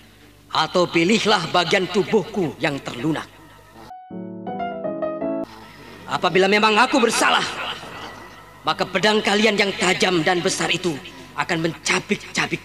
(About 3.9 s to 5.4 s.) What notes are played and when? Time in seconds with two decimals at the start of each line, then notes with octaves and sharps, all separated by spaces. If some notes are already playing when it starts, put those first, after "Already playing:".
Already playing: F#5
4.10 A2 F#3 A3
4.47 E3 G3 B3 E4 F#5
4.59 F5
4.71 E5
4.84 E3 G#3 C#4 D#5
5.02 D#5
5.21 E3 A3 C#4 E4 E5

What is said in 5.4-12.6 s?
Apabila memang aku bersalah, maka pedang kalian yang tajam dan besar itu akan mencabik-cabik